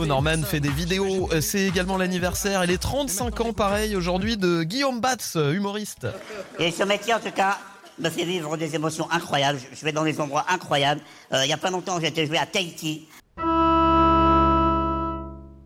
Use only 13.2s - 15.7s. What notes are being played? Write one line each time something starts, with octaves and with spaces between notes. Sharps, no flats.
C#2 E4